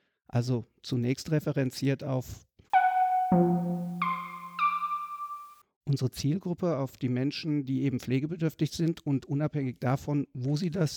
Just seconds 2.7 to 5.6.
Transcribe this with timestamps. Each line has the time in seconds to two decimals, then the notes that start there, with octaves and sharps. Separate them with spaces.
2.73 F#5
3.32 F3
4.02 C6
4.59 D6